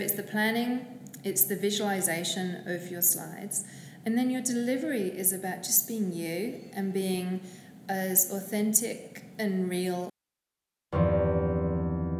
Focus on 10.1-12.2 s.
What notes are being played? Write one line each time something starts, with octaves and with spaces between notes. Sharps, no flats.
E2 G2 D#3 F3 C4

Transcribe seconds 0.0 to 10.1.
it's the planning, it's the visualization of your slides, and then your delivery is about just being you and being as authentic and real